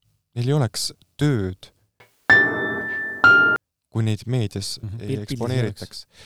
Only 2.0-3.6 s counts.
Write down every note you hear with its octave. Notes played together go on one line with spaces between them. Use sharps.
A6
F6